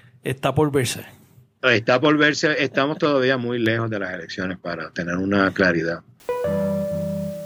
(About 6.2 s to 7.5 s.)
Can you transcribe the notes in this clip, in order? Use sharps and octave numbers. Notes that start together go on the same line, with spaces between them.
B4
F#2 E3 G3 D5
F#2 E3 G3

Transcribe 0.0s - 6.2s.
está por verse. Está por verse, estamos todavía muy lejos de las elecciones para tener una claridad